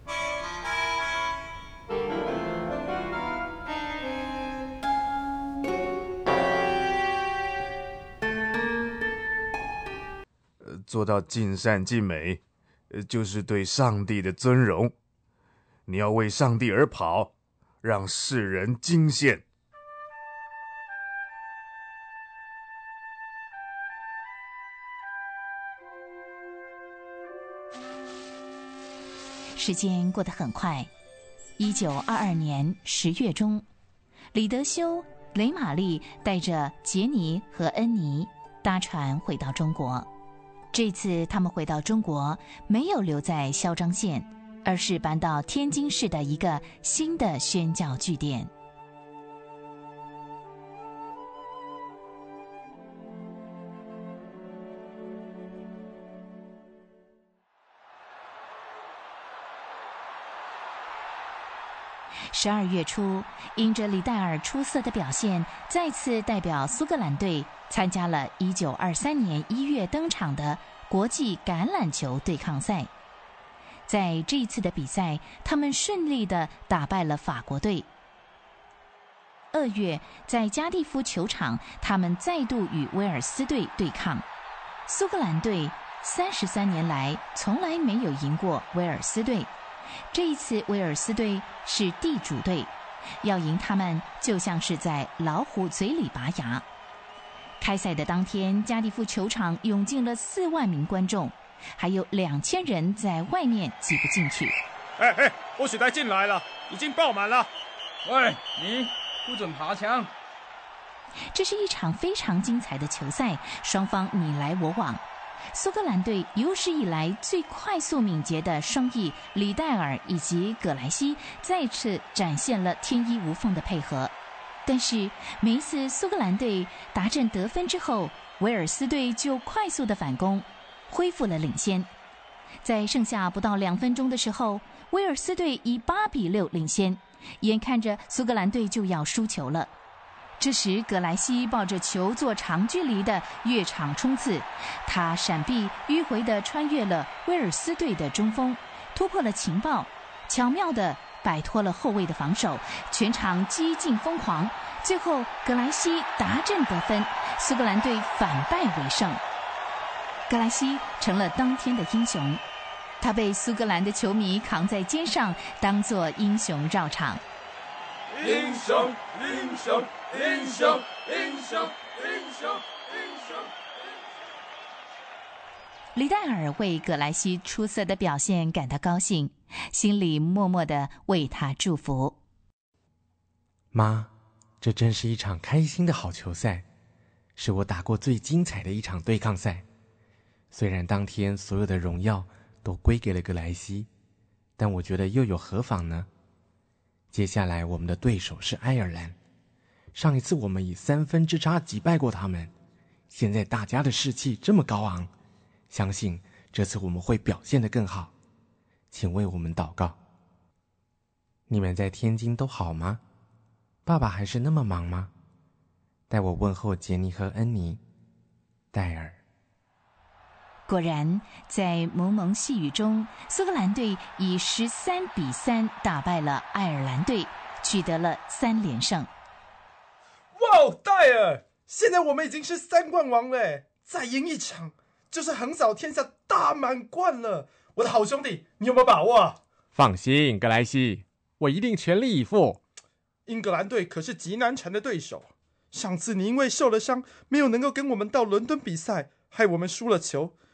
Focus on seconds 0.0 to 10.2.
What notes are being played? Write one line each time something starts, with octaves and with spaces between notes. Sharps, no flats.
C#4 E4 D5
F3
E4 A#4 G#5
C#4 E4
D3 G3 A#3 F#4 A4 A#4
E3 F#3 G#3 A#3 D4 E4
C3 E3 F3 A3 F4 C5
D4
E3 G3 F4 F#4
B3 D#4 E4 F5
D4 D#4
C4 G#5
C#4 F5 G#5
F#4 G4 C#5
C2 F2 C#3 F#4 G4 C#5
A3
A#3
A4
G#5
G4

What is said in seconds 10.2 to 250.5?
呃，做到尽善尽美，呃，就是对上帝的尊荣。你要为上帝而跑，让世人惊羡。时间过得很快，一九二二年十月中，李德修、雷玛丽带着杰尼和恩妮搭船回到中国。这次他们回到中国，没有留在嚣张县，而是搬到天津市的一个新的宣教据点。十二月初，因着李戴尔出色的表现，再次代表苏格兰队参加了一九二三年一月登场的国际橄榄球对抗赛。在这次的比赛，他们顺利的打败了法国队。二月，在加蒂夫球场，他们再度与威尔斯队对抗。苏格兰队三十三年来从来没有赢过威尔斯队。这一次，威尔斯队是地主队，要赢他们就像是在老虎嘴里拔牙。开赛的当天，加利夫球场涌进了四万名观众，还有两千人在外面挤不进去。哎哎，不许再进来了，已经爆满了。喂，你不准爬墙！这是一场非常精彩的球赛，双方你来我往。苏格兰队有史以来最快速敏捷的双翼里戴尔以及葛莱西再次展现了天衣无缝的配合，但是每一次苏格兰队达阵得分之后，威尔斯队就快速的反攻，恢复了领先。在剩下不到两分钟的时候，威尔斯队以八比六领先，眼看着苏格兰队就要输球了。这时，格莱西抱着球做长距离的越场冲刺，他闪避迂回的穿越了威尔斯队的中锋，突破了情报，巧妙的摆脱了后卫的防守，全场激进疯狂。最后，格莱西达阵得分，苏格兰队反败为胜。格莱西成了当天的英雄，他被苏格兰的球迷扛在肩上，当作英雄绕场。英雄，英雄。英雄，英雄，英雄，英雄！李戴尔为葛莱西出色的表现感到高兴，心里默默的为他祝福。妈，这真是一场开心的好球赛，是我打过最精彩的一场对抗赛。虽然当天所有的荣耀都归给了格莱西，但我觉得又有何妨呢？接下来我们的对手是爱尔兰。上一次我们以三分之差击败过他们，现在大家的士气这么高昂，相信这次我们会表现得更好，请为我们祷告。你们在天津都好吗？爸爸还是那么忙吗？代我问候杰尼和恩妮，戴尔。果然，在蒙蒙细雨中，苏格兰队以十三比三打败了爱尔兰队，取得了三连胜。哇哦，戴尔！现在我们已经是三冠王了，再赢一场就是横扫天下大满贯了。我的好兄弟，你有没有把握？放心，格莱西，我一定全力以赴。英格兰队可是极难缠的对手。上次你因为受了伤，没有能够跟我们到伦敦比赛，害我们输了球。